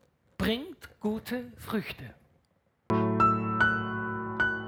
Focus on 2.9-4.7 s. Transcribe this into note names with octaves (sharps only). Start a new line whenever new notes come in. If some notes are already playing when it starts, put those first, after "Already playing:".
Already playing: A2 F#3 A3
E6
F#6
F#6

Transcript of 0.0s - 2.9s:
bringt gute Früchte.